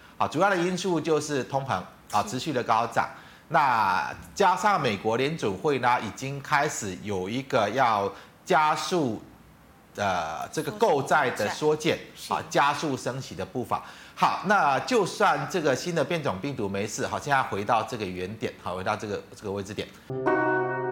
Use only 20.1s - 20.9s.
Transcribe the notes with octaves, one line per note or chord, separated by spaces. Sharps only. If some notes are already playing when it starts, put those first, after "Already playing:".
Already playing: C3
D#4 F#4